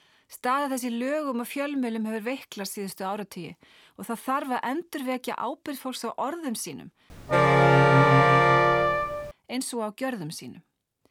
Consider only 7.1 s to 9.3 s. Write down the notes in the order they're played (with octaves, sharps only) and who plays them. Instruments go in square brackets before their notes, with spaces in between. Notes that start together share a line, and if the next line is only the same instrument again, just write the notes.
[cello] C#3 [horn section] F3 A#4 [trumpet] D5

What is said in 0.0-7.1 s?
Staða þessi lögum og fjölmjölum hefur veiklast síðustu áratíi og það þarf að endurvekja ábyrð fólks á orðum sínum